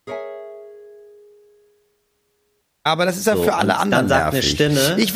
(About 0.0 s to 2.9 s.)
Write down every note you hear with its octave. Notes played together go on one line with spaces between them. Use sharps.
G#4 A#4 C#5 D5 E5 G#5